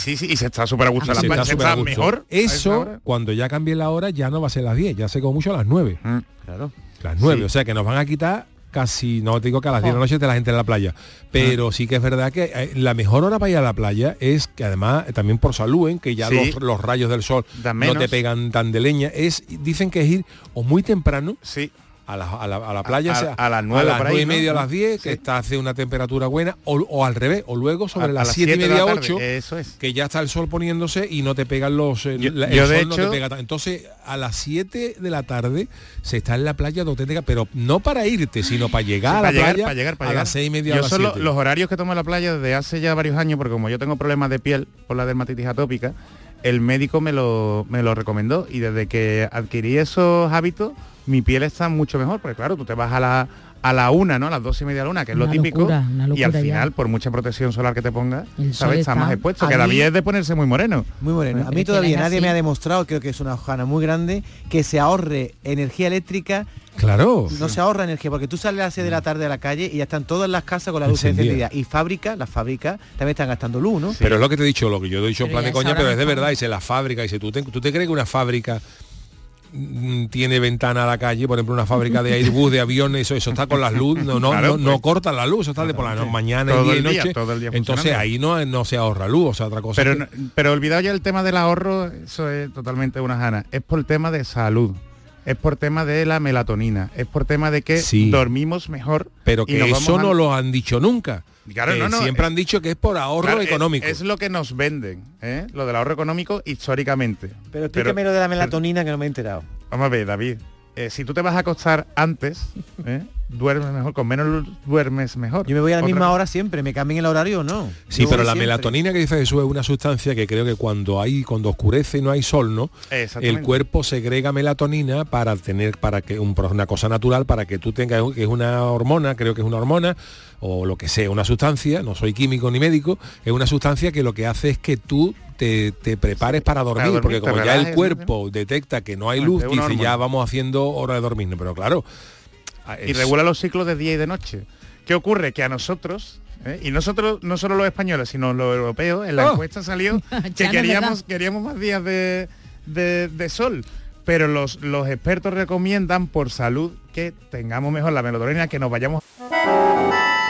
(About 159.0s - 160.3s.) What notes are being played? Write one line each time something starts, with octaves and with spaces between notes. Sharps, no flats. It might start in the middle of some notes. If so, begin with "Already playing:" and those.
B3
D#4 E4 E5 F#5 B5
F#3 G#3 C#4 D#4 E4 G4
F#2 C#3 A#3 C4 G4 F#5
A5 B5 E6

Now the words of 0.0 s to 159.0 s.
sí, sí, y se está súper a gusto en la Se está se mejor. Eso, cuando ya cambie la hora, ya no va a ser las 10, ya sé como mucho a las 9. Mm. Claro. Las 9, Sí. o sea que nos van a quitar casi, no te digo que a las 10 de la noche esté la gente en la playa, pero sí que es verdad que eh, la mejor hora para ir a la playa es que además eh, también por salud, en que ya Sí. los, los rayos del sol no te pegan tan de leña, es dicen que es ir o muy temprano Sí. A la, a la- a la playa A- sea, a las nueve ahí, y ¿no? media, a las 10, que Sí. está hace una temperatura buena, o, o al revés, o luego sobre las las 7 y siete la media, tarde, 8, eso es. que ya está el sol poniéndose y no te pegan los... el- Yo- la- el yo, sol de no te pega Entonces, a las 7 de la tarde se está en la playa auténtica, pero no para irte, sino para llegar Sí, a la para llegar, playa para llegar, para a llegar. las 6 y media Yo a las son lo- 7. los horarios que tomo la playa desde hace ya varios años, porque como yo tengo problemas de piel por la dermatitis atópica, el médico me lo, me lo recomendó y desde que adquirí esos hábitos, mi piel está mucho mejor, porque claro, tú te vas a la a la una, ¿no? A las dos y media de la una, que es lo típico. locura, una y al ya. final, por mucha protección solar que te pongas, ¿sabes? Está está- más expuesto. A Que vida es de ponerse muy moreno. Muy moreno. A mí todavía nadie así. me ha demostrado, creo que es una hojana muy grande, que se ahorre energía eléctrica. Claro. No se ahorra energía, porque tú sales a las 6 de la tarde a la calle y ya están todas las casas con la luz Encendida. encendida. Y fábricas, las fábricas también están gastando luz, ¿no? Pero es lo que te he dicho, lo que yo he dicho en plan de coña, pero es de verdad, dice la fábrica, dice, ¿tú te, ¿tú te crees que una fábrica tiene ventana a la calle, por ejemplo una fábrica de Airbus, de aviones, eso, eso está con las luces, no, no, Claro, no, no pues. cortan la luz, eso está de por la no- mañana y Todo día y el día, noche. todo el día Entonces ahí no, no se ahorra luz, o sea, otra cosa. Pero, que- no- pero olvidado ya el tema del ahorro, eso es totalmente una jana. Es por tema de salud. Es por tema de la melatonina. Es por tema de que Sí. dormimos mejor. pero que eso a- no lo han dicho nunca. Claro, Que no, no, siempre es- han dicho que es por ahorro Claro, es- económico. Es, lo que nos venden, ¿eh? lo del ahorro económico históricamente. Pero explícame lo de la melatonina que no me he enterado. Vamos a ver, David. eh, si tú te vas a acostar antes, ¿eh? Duermes mejor, con menos luz duermes mejor. Yo me voy a la Otra misma hora siempre, me cambien el horario o no. Sí, Yo pero la siempre. melatonina que dice Jesús es una sustancia que creo que cuando hay, cuando oscurece y no hay sol, ¿no? El cuerpo segrega melatonina para tener, para que un- una cosa natural, para que tú tengas, que es una hormona, creo que es una hormona, o lo que sea, una sustancia, no soy químico ni médico, es una sustancia que lo que hace es que tú te, te prepares para dormir, dormir, porque como ya relajes, el cuerpo detecta que no hay Ah, luz, dice ya vamos haciendo hora de dormir, pero claro. Y es- regula los ciclos de día y de noche. ¿Qué ocurre? Que a nosotros, ¿eh? y nosotros, no solo los españoles, sino los europeos, en la Oh. encuesta salió que queríamos, queríamos más días de, de- de sol. Pero los, los expertos recomiendan por salud que tengamos mejor la melatonina, que nos vayamos